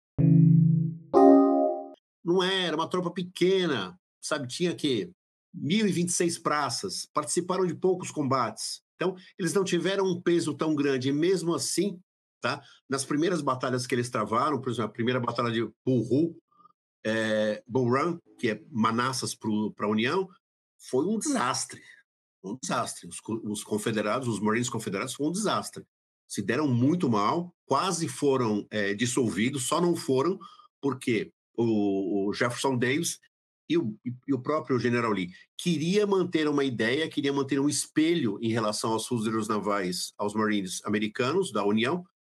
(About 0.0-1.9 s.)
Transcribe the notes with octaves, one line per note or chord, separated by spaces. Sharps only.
C#3 E3
C#4 F4 G4 D#5